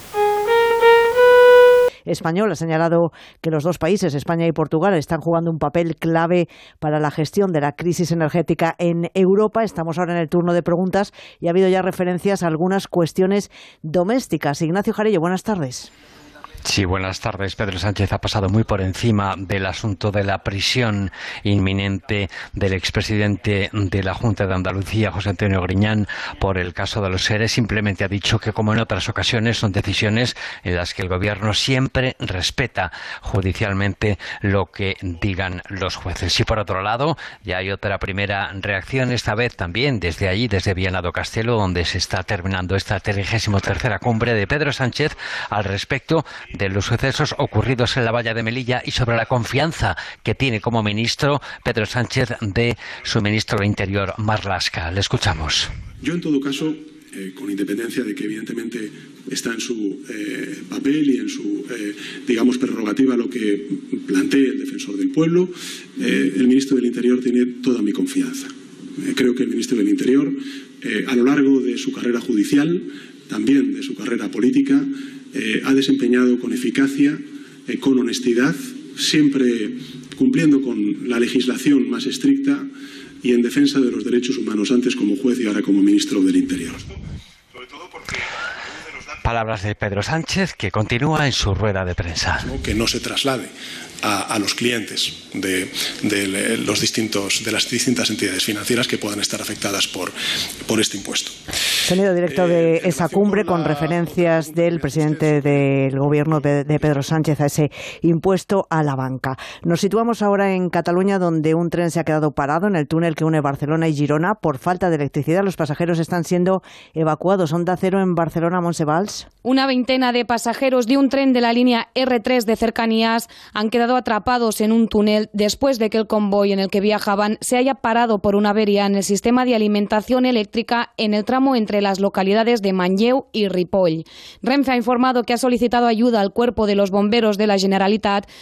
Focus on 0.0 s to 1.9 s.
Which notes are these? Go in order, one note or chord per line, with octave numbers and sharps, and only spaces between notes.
G#4
A#4
A#4
B4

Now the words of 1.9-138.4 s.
español ha señalado que los dos países, España y Portugal, están jugando un papel clave para la gestión de la crisis energética en Europa. Estamos ahora en el turno de preguntas y ha habido ya referencias a algunas cuestiones domésticas. Ignacio Jarello, buenas tardes. Sí, buenas tardes. Pedro Sánchez ha pasado muy por encima del asunto de la prisión inminente del expresidente de la Junta de Andalucía, José Antonio Griñán, por el caso de los seres. Simplemente ha dicho que, como en otras ocasiones, son decisiones en las que el Gobierno siempre respeta judicialmente lo que digan los jueces. Y por otro lado, ya hay otra primera reacción, esta vez también desde allí, desde Viana do Castelo, donde se está terminando esta 33 tercera cumbre de Pedro Sánchez al respecto de los sucesos ocurridos en la valla de Melilla y sobre la confianza que tiene como ministro Pedro Sánchez de su ministro de Interior, Marlasca. Le escuchamos. Yo, en todo caso, eh, con independencia de que evidentemente está en su eh, papel y en su, eh, digamos, prerrogativa lo que plantee el defensor del pueblo, el ministro del Interior tiene toda mi confianza. creo que el ministro del Interior, a lo largo de su carrera judicial, también de su carrera política, eh, ha desempeñado con eficacia, eh, con honestidad, siempre cumpliendo con la legislación más estricta y en defensa de los derechos humanos, antes como juez y ahora como ministro del Interior. Palabras de Pedro Sánchez, que continúa en su rueda de prensa. Que no se traslade a, los clientes de, los distintos, de las distintas entidades financieras que puedan estar afectadas por, por este impuesto. Sonido directo de eh, esa cumbre con referencias del presidente del gobierno de Pedro Sánchez a ese impuesto a la banca. Nos situamos ahora en Cataluña, donde un tren se ha quedado parado en el túnel que une Barcelona y Girona por falta de electricidad. Los pasajeros están siendo evacuados. Onda cero en Barcelona, Monsevals. Una veintena de pasajeros de un tren de la línea R3 de cercanías han quedado atrapados en un túnel después de que el convoy en el que viajaban se haya parado por una avería en el sistema de alimentación eléctrica en el tramo entre las localidades de Manlleu y Ripoll. Renfe ha informado que ha solicitado ayuda al cuerpo de los bomberos de la Generalitat